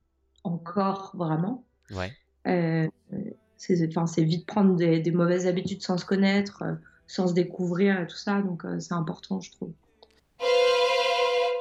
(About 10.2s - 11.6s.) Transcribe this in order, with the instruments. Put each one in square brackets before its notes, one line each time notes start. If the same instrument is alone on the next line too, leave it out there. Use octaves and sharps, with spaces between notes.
[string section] B4 C5 F5